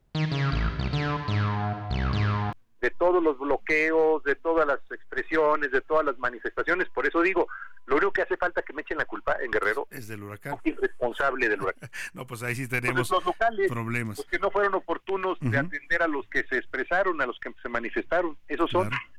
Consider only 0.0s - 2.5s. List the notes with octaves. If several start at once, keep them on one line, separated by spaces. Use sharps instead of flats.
D#3
C#3
A1
C2
D3
G#2
C2
G#2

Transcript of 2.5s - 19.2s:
de todos los bloqueos, de todas las expresiones, de todas las manifestaciones. Por eso digo, lo único que hace falta que me echen la culpa en Guerrero es del huracán. Irresponsable del huracán. no, pues ahí sí tenemos los locales, problemas. Los que no fueron oportunos de atender a los que se expresaron, a los que se manifestaron. Esos son